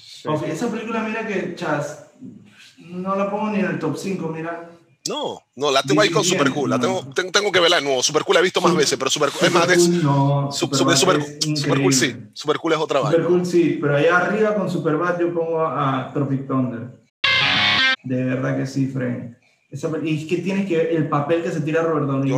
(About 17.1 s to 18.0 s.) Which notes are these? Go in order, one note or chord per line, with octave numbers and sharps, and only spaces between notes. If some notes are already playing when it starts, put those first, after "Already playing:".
C5 C#5
F#2 C#3
G#2 C#4
C4